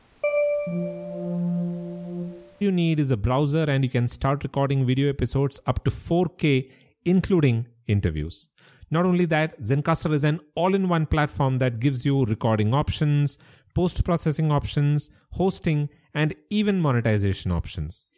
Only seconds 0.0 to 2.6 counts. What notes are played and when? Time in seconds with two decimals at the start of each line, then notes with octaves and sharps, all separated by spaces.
0.24 D5
0.67 F3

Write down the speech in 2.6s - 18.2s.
you need is a browser and you can start recording video episodes up to 4K, including interviews. Not only that, Zencastr is an all-in-one platform that gives you recording options, post-processing options, hosting, and even monetization options.